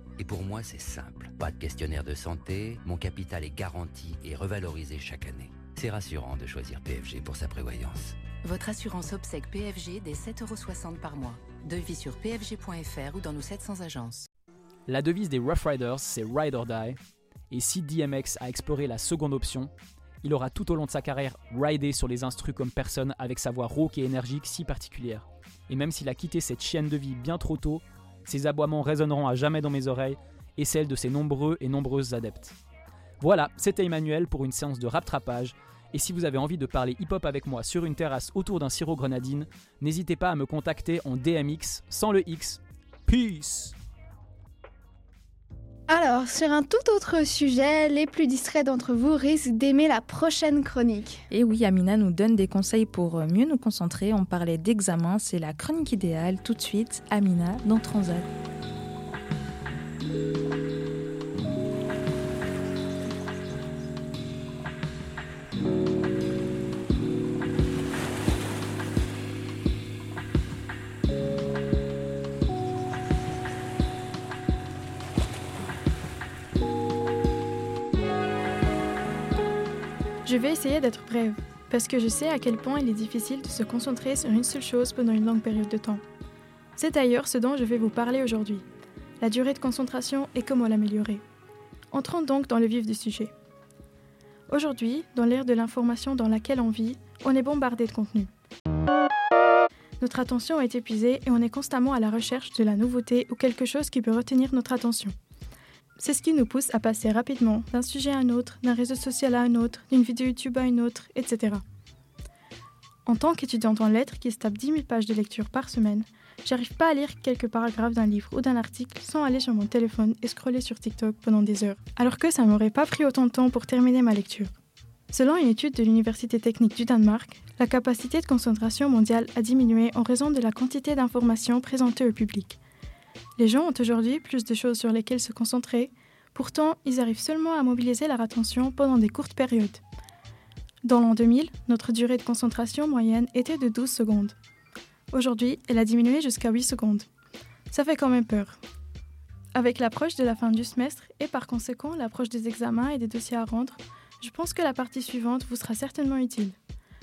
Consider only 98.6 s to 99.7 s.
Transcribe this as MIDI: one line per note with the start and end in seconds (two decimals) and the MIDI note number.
98.65 98.86 39
98.87 99.07 62
98.87 99.07 73
98.87 99.07 78
99.10 99.28 80
99.31 99.67 65
99.31 99.67 70
99.31 99.67 74
99.31 99.67 75
99.31 99.67 77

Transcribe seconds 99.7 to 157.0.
Notre attention est épuisée et on est constamment à la recherche de la nouveauté ou quelque chose qui peut retenir notre attention. C'est ce qui nous pousse à passer rapidement d'un sujet à un autre, d'un réseau social à un autre, d'une vidéo YouTube à une autre, etc. En tant qu'étudiante en lettres qui se tape 10 000 pages de lecture par semaine, j'arrive pas à lire quelques paragraphes d'un livre ou d'un article sans aller sur mon téléphone et scroller sur TikTok pendant des heures, alors que ça m'aurait pas pris autant de temps pour terminer ma lecture. Selon une étude de l'Université technique du Danemark, la capacité de concentration mondiale a diminué en raison de la quantité d'informations présentées au public, les gens ont aujourd'hui plus de choses sur lesquelles se concentrer, pourtant ils arrivent seulement à mobiliser leur attention pendant des courtes périodes. Dans l'an 2000, notre durée de concentration moyenne était de 12 secondes. Aujourd'hui, elle a diminué jusqu'à 8 secondes. Ça fait quand même peur. Avec l'approche de la fin du semestre et par conséquent l'approche des examens et des dossiers à rendre, je pense que la partie suivante vous sera certainement utile.